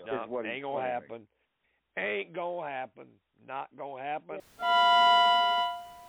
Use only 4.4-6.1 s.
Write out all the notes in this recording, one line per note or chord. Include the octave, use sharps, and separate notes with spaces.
F5 B5